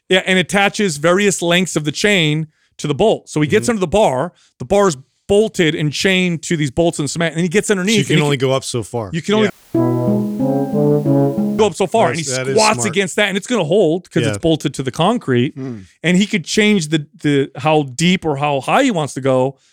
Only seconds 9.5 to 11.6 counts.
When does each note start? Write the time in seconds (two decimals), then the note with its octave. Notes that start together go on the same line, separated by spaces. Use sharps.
9.75 B2 E4
10.07 G#3
10.40 C#3 C4
10.73 D3 G#3
11.05 C#3 E4
11.38 G#3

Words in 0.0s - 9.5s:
yeah, and attaches various lengths of the chain to the bolt. So he gets under the bar. The bar's bolted and chained to these bolts and cement, and he gets So underneath. you can he only go up so far. You can only Yeah.